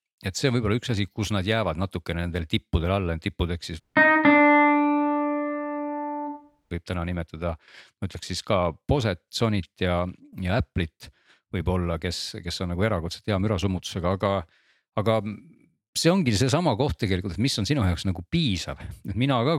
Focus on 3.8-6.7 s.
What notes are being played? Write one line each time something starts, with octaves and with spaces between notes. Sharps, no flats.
D#4
D4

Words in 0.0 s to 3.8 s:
et see on võib-olla üks asi, kus nad jäävad natukene nendele tippudele alla, tippudeks siis